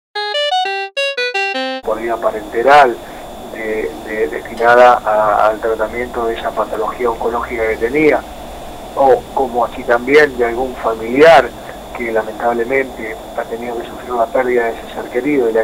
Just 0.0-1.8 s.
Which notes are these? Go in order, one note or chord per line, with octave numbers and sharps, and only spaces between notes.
G#4
D5
F#5
G4
C#5
B4
G4
C4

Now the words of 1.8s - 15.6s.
por vía parenteral, de- de- destinada al tratamiento de esa patología oncológica que tenía, o como así también de algún familiar que lamentablemente ha tenido que sufrir la pérdida de ese ser querido y le ha